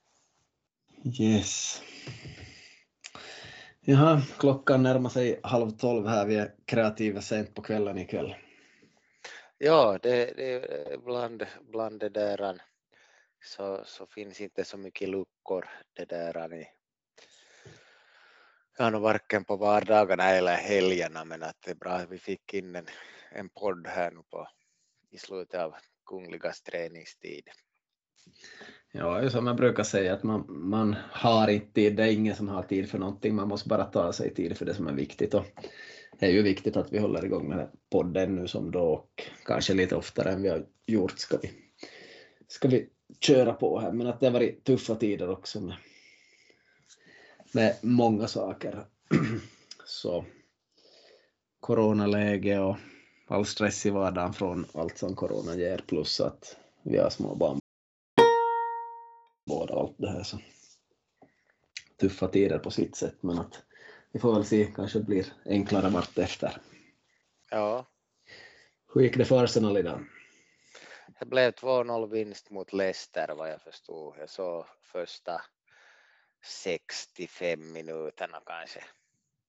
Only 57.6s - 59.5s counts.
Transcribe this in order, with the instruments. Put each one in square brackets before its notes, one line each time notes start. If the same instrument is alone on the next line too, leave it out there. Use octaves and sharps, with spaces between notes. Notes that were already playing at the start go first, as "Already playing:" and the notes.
[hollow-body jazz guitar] A#4